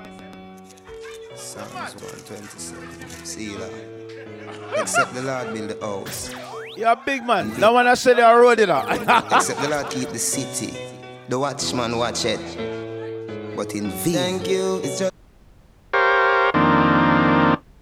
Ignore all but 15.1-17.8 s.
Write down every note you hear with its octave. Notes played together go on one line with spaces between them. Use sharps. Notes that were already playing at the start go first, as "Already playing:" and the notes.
G4 A#4 C5 C#5 F5
F2 D#3 A#3 C4 D4